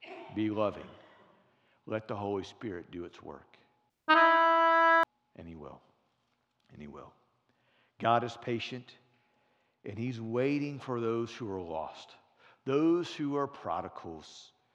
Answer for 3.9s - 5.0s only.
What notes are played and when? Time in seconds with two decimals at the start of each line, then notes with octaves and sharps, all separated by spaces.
4.09 D#4
4.15 E4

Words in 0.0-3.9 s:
be loving. Let the Holy Spirit do its work,